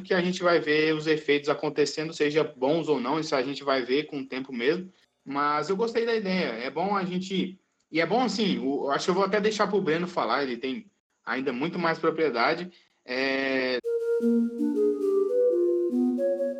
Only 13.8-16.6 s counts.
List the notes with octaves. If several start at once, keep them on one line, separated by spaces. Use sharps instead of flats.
A#4
A#4
A#3
D4
G#4
G4
B4
F4
B3
C#5
C#5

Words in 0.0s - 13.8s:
que a gente vai ver os efeitos acontecendo, seja bons ou não, isso a gente vai ver com o tempo mesmo. Mas eu gostei da ideia. É bom a gente. E é bom assim, eu acho que eu vou até deixar para o Breno falar, ele tem ainda muito mais propriedade é,